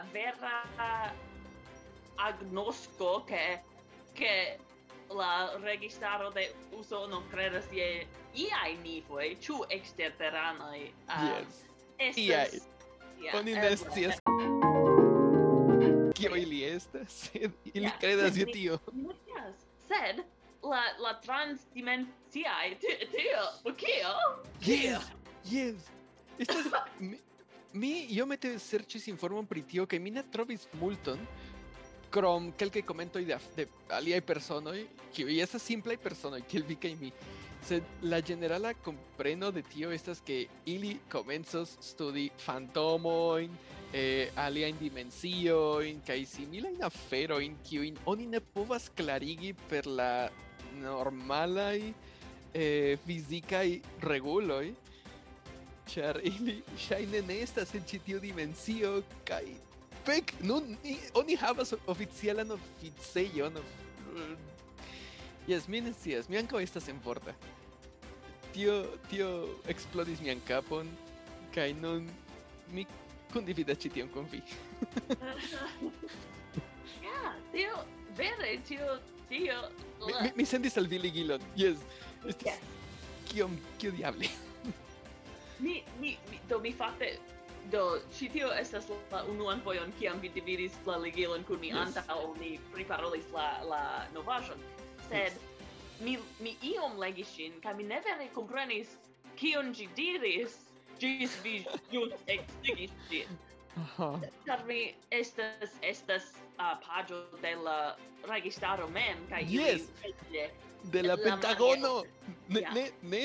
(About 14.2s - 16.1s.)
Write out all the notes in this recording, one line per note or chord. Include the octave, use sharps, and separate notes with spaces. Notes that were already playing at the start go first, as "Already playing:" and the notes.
A#3 A#5 C#6
C#4
D#3 G#5 C6
A#4 C#5
C3
G4 A#4
A#3 F4 G#4
C#4
D#3 G4
C3
A#3 G4
D#4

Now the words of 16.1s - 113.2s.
kio eble. ili estas, sed ili Ja, kredas je tio. Sed la la transdimensiaj ti- tio, kio? Yes, yes. Estas mi, mi io mette sercis informon pri tio che mi ne trovis multon Chrome, que el que comento hoy de, de Alia y Personoi, que hoy esa simple y Personoi, que el BKM. Se la generala compreno de tio estas que ili comenzos studi fantomoin, eh, aliain dimensioin, kai similain aferoin, kiuin oni ne povas clarigi per la normalai eh, fisicae reguloi, char ili shaine ne estas en citio dimensio, kai fek nun ni, oni havas oficialan oficejon of, Yes, mi ne scias, mi ankaŭ estas en porta. Tio tio eksplodis mian kapon kaj nun mi kundividas ĉi tion kun vi. Ja, tio vere tio tio. mi, mi, mi sendis al vi ligilon. Yes. Estis Yes. kiom kio diable. Mi mi mi do mi fakte Do, ĉi tio estas la unuan fojon kiam vi dividis la ligilon kun mi yes. antaŭ ni priparolis la la novaĵon. Sed yes. mi mi iom legis ŝin kaj mi ne vere komprenis kion ĝi diris ĝis vi ĵus ekstigis ĝin. Ĉar mi estas estas uh, paĝo de la registaro mem kaj yes. ili de la, la Pentagono. Ne, yeah. ne, ne